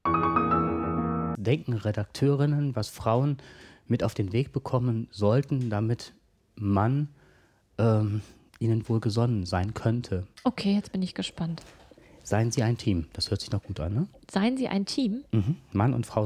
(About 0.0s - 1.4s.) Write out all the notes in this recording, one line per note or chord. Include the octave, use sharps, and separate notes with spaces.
E2 C#6
D#6
E2 C#6
A#3 D#6
E2 E6
E2
E2
A#3